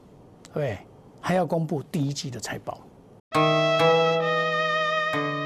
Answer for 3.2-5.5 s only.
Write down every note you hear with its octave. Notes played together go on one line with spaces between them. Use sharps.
D#3 E5
E3
D#5
D3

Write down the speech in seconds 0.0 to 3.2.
对，还要公布第一季的财报，